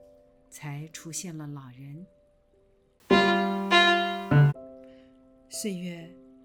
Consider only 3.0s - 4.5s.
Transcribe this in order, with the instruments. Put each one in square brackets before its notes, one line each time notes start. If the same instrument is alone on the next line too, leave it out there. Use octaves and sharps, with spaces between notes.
[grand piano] G3 [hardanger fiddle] F4
[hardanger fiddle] F4
[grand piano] D3